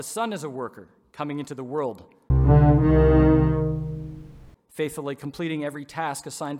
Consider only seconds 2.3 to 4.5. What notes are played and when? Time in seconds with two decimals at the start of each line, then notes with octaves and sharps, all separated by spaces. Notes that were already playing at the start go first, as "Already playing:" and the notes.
Already playing: C2 C3
2.46 D3
2.82 C2 C3 D#3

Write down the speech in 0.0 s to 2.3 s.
Son is a worker, coming into the world,